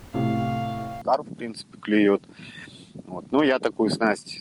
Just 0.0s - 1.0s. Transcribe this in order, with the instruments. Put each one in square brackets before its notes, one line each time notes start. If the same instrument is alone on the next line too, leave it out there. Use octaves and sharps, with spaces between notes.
[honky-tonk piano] A2 C3 [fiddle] F5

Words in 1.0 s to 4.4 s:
карп, в принципе, клюет. Вот. Ну, я такую снасть